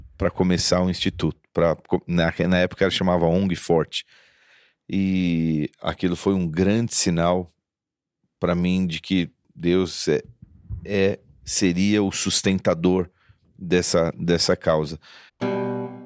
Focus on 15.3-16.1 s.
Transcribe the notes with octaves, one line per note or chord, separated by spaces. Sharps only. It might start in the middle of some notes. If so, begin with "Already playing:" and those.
B2 G3